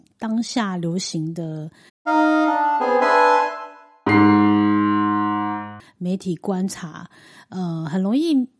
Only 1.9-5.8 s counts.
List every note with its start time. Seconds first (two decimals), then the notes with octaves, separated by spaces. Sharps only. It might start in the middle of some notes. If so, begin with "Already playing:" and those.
2.07 D#4 F5
2.47 D4
2.80 B3 C4 G#4
3.01 D4 B4 E5 G#5 C6
4.06 G#2 C7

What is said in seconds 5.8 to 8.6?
媒体观察，呃，很容易。